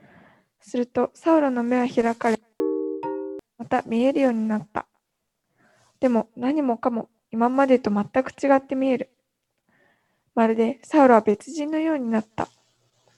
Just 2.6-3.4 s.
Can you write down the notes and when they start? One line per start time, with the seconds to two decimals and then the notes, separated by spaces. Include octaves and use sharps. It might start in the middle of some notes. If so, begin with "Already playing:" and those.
Already playing: D#4 G4 A#4
3.03 D#4 G4 C5 A#5